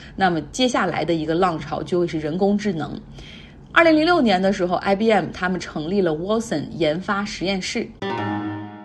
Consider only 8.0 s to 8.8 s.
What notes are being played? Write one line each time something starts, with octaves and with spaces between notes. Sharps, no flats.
G3
A#2
G#2